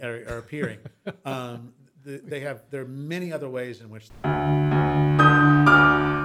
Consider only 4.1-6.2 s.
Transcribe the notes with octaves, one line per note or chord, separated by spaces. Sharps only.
D2
D2
D3 D#6 G6
D2 D6 F6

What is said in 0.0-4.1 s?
are, are appearing. um, the, they have there are many other ways in which